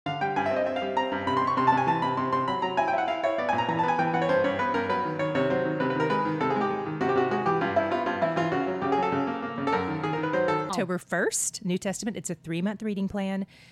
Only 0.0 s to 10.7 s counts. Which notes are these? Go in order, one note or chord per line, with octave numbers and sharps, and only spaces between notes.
D3 F5
G3 G5
G2 G#5
E5
C4
D#5
C4 E5
F5
G3
C4 A#5
G2
C3 B5
C6
C3
C#6
C3 C6
A5
C3
G#5
E3 A5
C3 B5
C3 C6
C3 C6
F#3 B5
F#3 A#5
E4 G#5
G5
E4 F#5
E4 F5
E4 C#5
B3 D5
G#5
A#2
A#5
E3 A#5
A5
B3 G#5
E3 G5
E3 F#5
C#5
G2 C5
G2 C#5
B3 B4
G2 A#4
F#3 B4
D#3
D#3 C#5
C3 C#5
F#3 C5
D#3
C3 B4
B4
D#3 A#4
G#3 B4
D#3
C3 A4
G#4
G#3
G4
G#3
D#3
C3 F#4
G4
C3 F#4
G#3 F#4
E3 G4
G2 F4
G2 E4
B3 F4
G2 F4
E3 E4
E3 F4
C#3 F#4
F#3
C#3 G4
G#4
F#3
A4
C#3
A#3
A#3
C#3
A4
F#2 A#4
D#3
D#3 G#4
A#4
D#3
B4
F#3 C5
D#3 A4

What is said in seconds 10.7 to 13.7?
October 1st, New Testament. It's a three month reading plan.